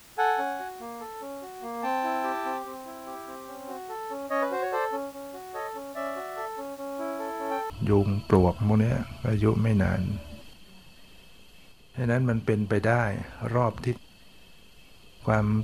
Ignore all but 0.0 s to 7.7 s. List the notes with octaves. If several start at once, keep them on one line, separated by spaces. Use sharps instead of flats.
A4 F#5 G#5
C#4
F#4
A#3
A4
C#4
F#4
A#3
C4 G5 A5
E4
G4
C4
C4
E4
G4
C4
C#4
F#4
A4
C#4
C#4 C#5 D#5
B4
F#4 C5
C#5
A4 C5 D5
C#4
C#4
F#4
A4 C#5 D#5
C#4
C#4 D5 E5
F#4
A4
C#4
C#4
E4
A4
C#4
G5